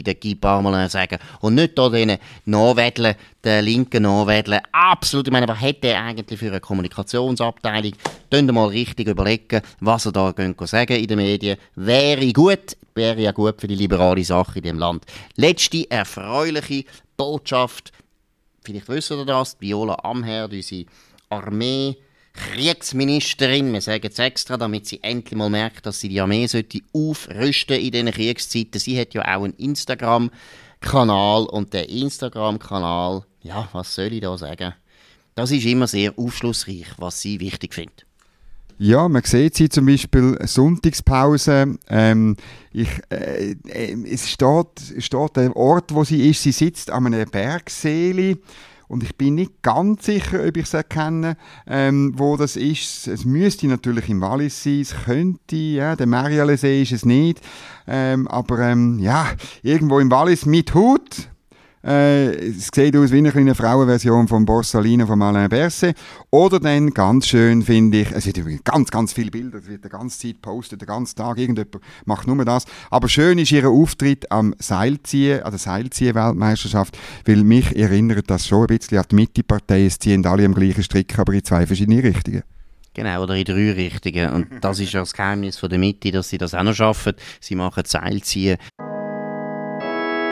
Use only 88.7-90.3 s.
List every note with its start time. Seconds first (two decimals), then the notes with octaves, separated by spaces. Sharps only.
88.79 D#3 G#3 B3
89.80 B3 E4 G#4 C#5 E5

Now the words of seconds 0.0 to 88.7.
der Guy Parmelin sagen. Und nicht da denen nachwedeln, den Linken nachwedeln. Absolut. Ich meine, was hat er eigentlich für eine Kommunikationsabteilung? Könnt ihr mal richtig überlegen, was er da sagen in den Medien. Wäre gut, wäre ja gut für die liberale Sache in dem Land. Letzte erfreuliche Botschaft. Vielleicht wissen ihr das, Viola Amherd, unsere Armee, Kriegsministerin, wir sagen es extra, damit sie endlich mal merkt, dass sie die Armee sollte aufrüsten in diesen Kriegszeiten. Sie hat ja auch einen Instagram-Kanal und der Instagram-Kanal, ja, was soll ich da sagen? Das ist immer sehr aufschlussreich, was sie wichtig findet. Ja, man sieht sie zum Beispiel Sonntagspause. Ähm, ich, äh, äh, es steht, steht der Ort, wo sie ist. Sie sitzt an einem Bergseeli und ich bin nicht ganz sicher, ob ich es erkenne, ähm, wo das ist. Es müsste natürlich im Wallis sein, es könnte, ja, der Marialesee ist es nicht, ähm, aber ähm, ja, irgendwo im Wallis mit Hut äh, es sieht aus wie eine kleine Frauenversion von Borsalino von Alain Berset. Oder dann, ganz schön finde ich, es sind ganz, ganz viele Bilder, es wird die ganze Zeit postet, den ganzen Tag, irgendjemand macht nur das. Aber schön ist ihr Auftritt am Seilziehen, an der Seilziehen-Weltmeisterschaft, weil mich erinnert das schon ein bisschen an die Mitte-Partei, es ziehen alle am gleichen Strick, aber in zwei verschiedene Richtungen. Genau, oder in drei Richtungen. Und das ist ja das Geheimnis von der Mitte, dass sie das auch noch schaffen. Sie machen Seilziehen